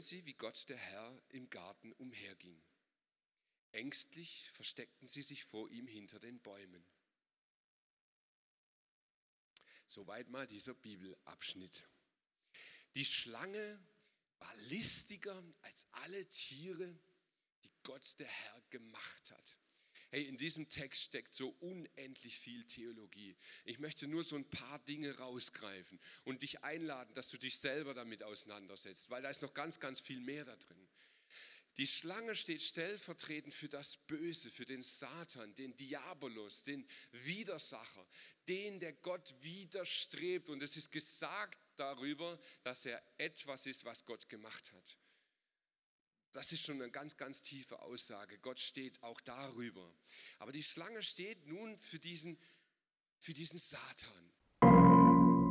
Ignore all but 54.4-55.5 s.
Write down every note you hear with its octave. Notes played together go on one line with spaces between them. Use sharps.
C2 F3 A#3 C#4 B5 C6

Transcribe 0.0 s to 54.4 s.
sie, wie Gott der Herr im Garten umherging. Ängstlich versteckten sie sich vor ihm hinter den Bäumen. Soweit mal dieser Bibelabschnitt. Die Schlange war listiger als alle Tiere, die Gott der Herr gemacht hat. Hey, in diesem Text steckt so unendlich viel Theologie. Ich möchte nur so ein paar Dinge rausgreifen und dich einladen, dass du dich selber damit auseinandersetzt, weil da ist noch ganz, ganz viel mehr da drin. Die Schlange steht stellvertretend für das Böse, für den Satan, den Diabolos, den Widersacher, den, der Gott widerstrebt. Und es ist gesagt darüber, dass er etwas ist, was Gott gemacht hat. Das ist schon eine ganz, ganz tiefe Aussage. Gott steht auch darüber. Aber die Schlange steht nun für diesen, für diesen Satan